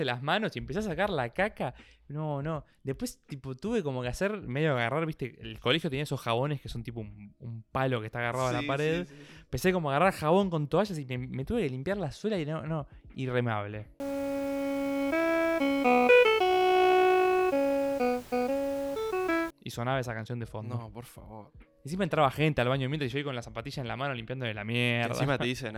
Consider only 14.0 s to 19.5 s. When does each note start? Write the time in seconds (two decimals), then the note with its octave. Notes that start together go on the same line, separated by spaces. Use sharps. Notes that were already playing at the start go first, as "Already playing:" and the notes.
Already playing: C#4
15.12 E4
15.60 C#4
15.84 B3
16.09 B4
16.25 A4
16.40 F#4
17.52 C#4
18.00 B3
18.32 B3
18.48 C#4
18.96 A4
19.12 F#4
19.28 E4